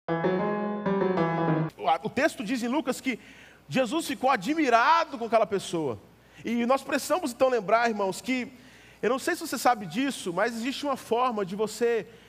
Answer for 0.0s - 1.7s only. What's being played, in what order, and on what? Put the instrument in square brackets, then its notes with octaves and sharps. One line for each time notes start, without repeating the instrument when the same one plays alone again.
[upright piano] E3
F#3
G#3
G3
F#3
E3
E3
D#3